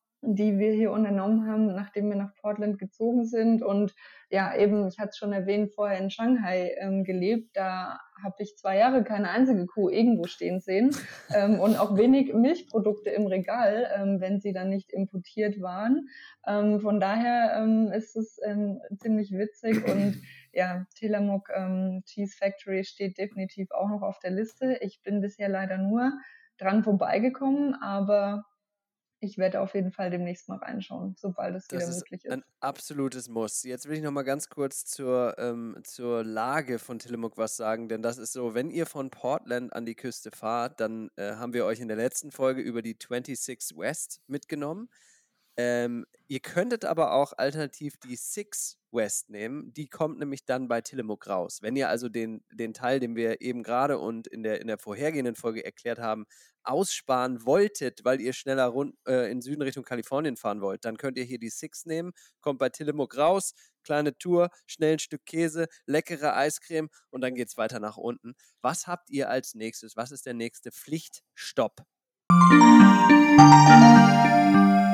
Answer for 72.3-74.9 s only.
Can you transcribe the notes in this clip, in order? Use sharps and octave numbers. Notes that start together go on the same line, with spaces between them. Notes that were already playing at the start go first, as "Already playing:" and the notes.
Already playing: F3 D6
C6
A#3 D4
A#5
G3
D4
D3 G5
A#5
A#3 D4 G5
F5
G3
D4
G3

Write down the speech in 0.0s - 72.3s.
die wir hier unternommen haben, nachdem wir nach Portland gezogen sind. Und ja, eben, ich hatte es schon erwähnt, vorher in Shanghai ähm, gelebt. Da habe ich zwei Jahre keine einzige Kuh irgendwo stehen sehen ähm, und auch wenig Milchprodukte im Regal, ähm, wenn sie dann nicht importiert waren. Ähm, von daher ähm, ist es ähm, ziemlich witzig und ja, Tillamook ähm, Cheese Factory steht definitiv auch noch auf der Liste. Ich bin bisher leider nur dran vorbeigekommen, aber ich werde auf jeden Fall demnächst mal reinschauen, sobald es das wieder möglich ist. Ein absolutes Muss. Jetzt will ich noch mal ganz kurz zur, ähm, zur Lage von Tillamook was sagen, denn das ist so, wenn ihr von Portland an die Küste fahrt, dann äh, haben wir euch in der letzten Folge über die 26 West mitgenommen. Ähm, ihr könntet aber auch alternativ die Six West nehmen. Die kommt nämlich dann bei Tillamook raus. Wenn ihr also den, den Teil, den wir eben gerade und in der, in der vorhergehenden Folge erklärt haben, aussparen wolltet, weil ihr schneller rund, äh, in Süden Richtung Kalifornien fahren wollt, dann könnt ihr hier die Six nehmen, kommt bei Tillamook raus, kleine Tour, schnell ein Stück Käse, leckere Eiscreme und dann geht es weiter nach unten. Was habt ihr als nächstes? Was ist der nächste Pflichtstopp?